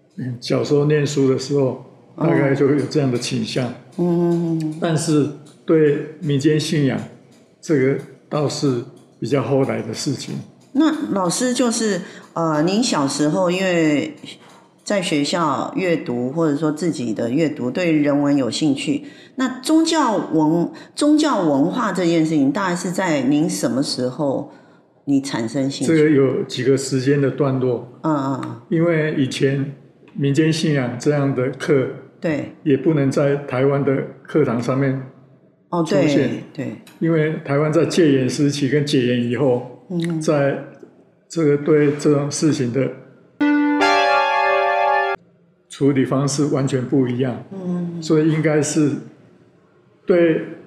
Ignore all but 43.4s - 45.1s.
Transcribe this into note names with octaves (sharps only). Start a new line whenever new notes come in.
D4 B4
G4 C#5 D5 F5 G#5 A5